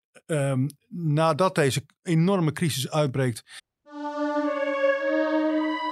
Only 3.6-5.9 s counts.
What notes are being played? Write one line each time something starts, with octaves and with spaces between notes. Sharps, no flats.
D4
C#5
D#4
B5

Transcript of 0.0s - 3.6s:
ehm, nadat deze enorme crisis uitbreekt,